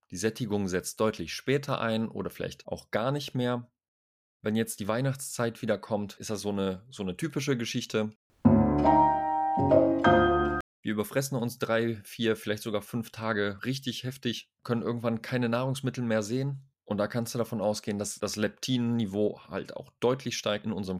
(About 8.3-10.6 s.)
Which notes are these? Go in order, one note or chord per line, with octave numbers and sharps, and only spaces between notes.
D2 A2 D3 A3
D#4 E5 G5 A#5
F#2 C#3
C#4 E4 C5 C#5 D#5
D2 F4 C5 F5 D#6 G6